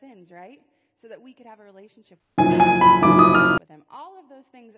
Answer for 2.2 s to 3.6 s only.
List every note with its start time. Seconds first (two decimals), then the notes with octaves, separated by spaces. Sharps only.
2.38 F#1 F#2 F3 G#5
2.60 G#5
2.81 B5
3.02 F#1 F#2 F3 D6
3.19 D#6
3.35 F6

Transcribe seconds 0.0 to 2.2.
sins, right? So that we could have a relationship